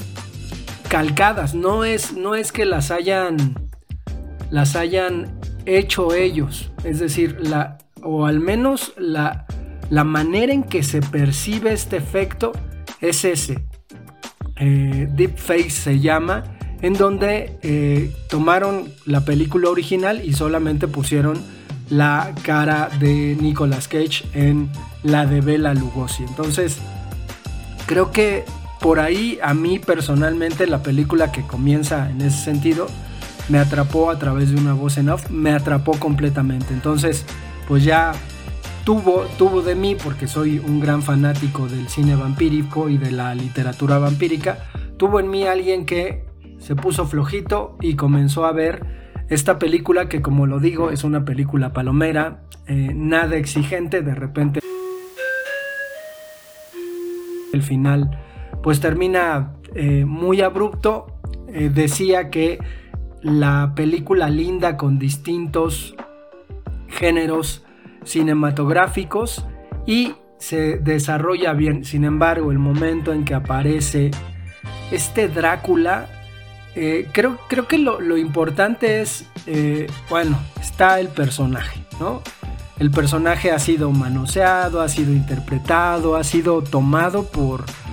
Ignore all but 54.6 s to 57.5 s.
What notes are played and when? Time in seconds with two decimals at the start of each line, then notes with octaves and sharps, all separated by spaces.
54.62 F#4
55.17 C5
55.45 C#5
55.94 D#5
56.73 F4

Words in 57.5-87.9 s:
el final pues termina eh, muy abrupto. Eh, decía que la película linda con distintos géneros cinematográficos y se desarrolla bien. Sin embargo, el momento en que aparece este Drácula eh, creo, creo que lo, importante es, eh, bueno, está el personaje, ¿no? El personaje ha sido manoseado, ha sido interpretado, ha sido tomado por,